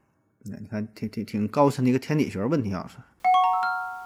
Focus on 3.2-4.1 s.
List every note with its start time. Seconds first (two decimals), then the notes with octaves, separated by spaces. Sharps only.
3.25 F#5
3.34 C#6
3.44 A#5
3.53 E6
3.63 F6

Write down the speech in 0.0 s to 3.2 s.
那你看，挺挺挺高深的一个天体学问题啊，